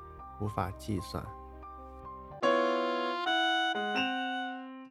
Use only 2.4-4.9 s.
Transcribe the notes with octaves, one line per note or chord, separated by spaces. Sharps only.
B3 E4 F4 C#5
E4 F#5
G#3 F#5
C4 E7 F7